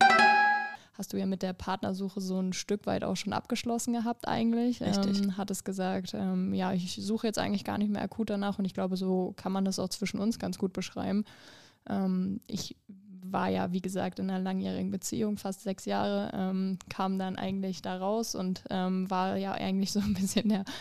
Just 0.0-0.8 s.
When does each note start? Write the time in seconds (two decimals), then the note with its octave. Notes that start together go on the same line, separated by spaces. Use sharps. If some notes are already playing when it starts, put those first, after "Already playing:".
0.01 G5
0.10 E5
0.19 G#5